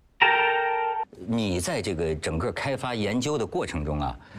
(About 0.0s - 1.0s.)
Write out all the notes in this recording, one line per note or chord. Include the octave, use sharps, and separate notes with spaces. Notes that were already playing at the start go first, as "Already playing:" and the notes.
A4 A#4 G5 A5 A#5